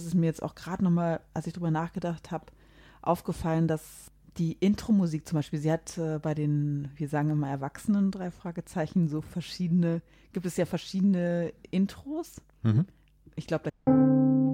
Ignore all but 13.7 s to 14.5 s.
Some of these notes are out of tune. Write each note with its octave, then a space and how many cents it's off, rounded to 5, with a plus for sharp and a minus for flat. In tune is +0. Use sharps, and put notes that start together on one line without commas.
D3 +0 C4 +0